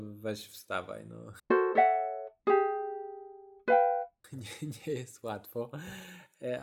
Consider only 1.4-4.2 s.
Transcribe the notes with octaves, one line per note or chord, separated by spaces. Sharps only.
F#4 A4 A#4 C5
A4 C#5 E5 F#5
G4 G#4
B4 F5 G5